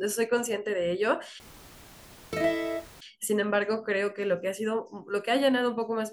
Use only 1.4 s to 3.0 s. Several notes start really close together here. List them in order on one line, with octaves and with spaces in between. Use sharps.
A4 D#5 E4 E5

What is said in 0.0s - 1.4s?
Soy consciente de ello.